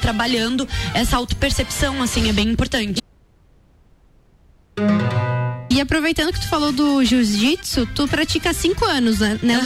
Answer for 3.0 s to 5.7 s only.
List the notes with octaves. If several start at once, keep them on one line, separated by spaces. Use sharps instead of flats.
G#3
F3
B2
B2